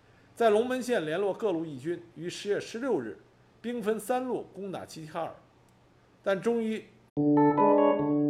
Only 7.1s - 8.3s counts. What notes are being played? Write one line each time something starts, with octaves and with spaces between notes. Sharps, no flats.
D3
A4
G#3 D4 B4
C#5
D3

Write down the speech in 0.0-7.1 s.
在龙门县联络各路义军，于十月十六日，兵分三路攻打齐齐哈尔，但终于